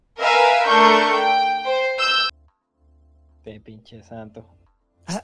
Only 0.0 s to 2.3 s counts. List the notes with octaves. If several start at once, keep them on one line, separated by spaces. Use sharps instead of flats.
A#4 B4 E5 F5 G#5
A3 D4 A#4 C#6 G6
G5
C5
E6 G6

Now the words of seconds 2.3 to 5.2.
Pinche santo. Ha,